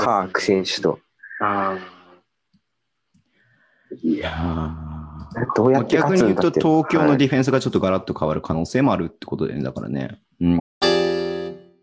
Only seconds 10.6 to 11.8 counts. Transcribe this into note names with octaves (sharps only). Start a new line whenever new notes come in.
F2 G4 G#4 D5 A5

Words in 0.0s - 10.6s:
カーク選手と。うんいや、どうやって逆に言うと、勝つんだって。東京のはいディフェンスがちょっとガラッと変わる可能性もあるってことで、ね、だからね。うん。